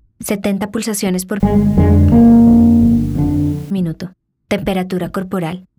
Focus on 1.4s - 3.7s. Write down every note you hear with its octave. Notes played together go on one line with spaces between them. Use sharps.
G1 G#3
F2 D3 G#3
G1 A#3
F2 D3
G1
F2 D3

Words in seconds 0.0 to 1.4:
70 pulsaciones por